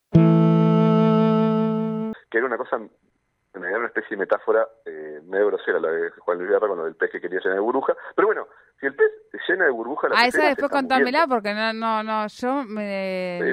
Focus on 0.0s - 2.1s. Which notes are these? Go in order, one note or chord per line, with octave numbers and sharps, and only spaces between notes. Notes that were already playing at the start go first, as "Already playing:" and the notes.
E3 A3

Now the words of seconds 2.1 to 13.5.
que era una cosa, era una especie de metáfora eh, medio grosera la de Juan Luis Guerra con lo del pez que quería llenar de burbuja. Pero bueno, si el pez llena de burbuja la Ah, esa después contármela porque no, no, no, yo me, Sí.